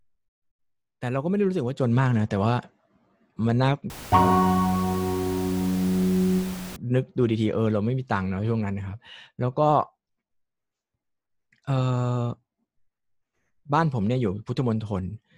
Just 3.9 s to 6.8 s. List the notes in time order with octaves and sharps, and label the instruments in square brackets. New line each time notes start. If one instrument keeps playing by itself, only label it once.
[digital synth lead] F#2 [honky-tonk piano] F#5 A#5 C#6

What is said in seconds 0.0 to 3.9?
แต่เราก็ไม่ได้รู้สึกว่าจนมากนะ แต่ว่ามันน่า